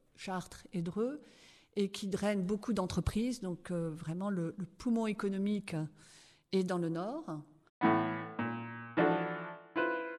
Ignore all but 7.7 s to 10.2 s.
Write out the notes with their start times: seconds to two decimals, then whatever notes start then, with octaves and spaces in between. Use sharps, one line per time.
7.81 A2 E3 B3
8.39 A#2
8.97 E3 F3 D4 F#4 A4
9.76 E4 F4 B4 C5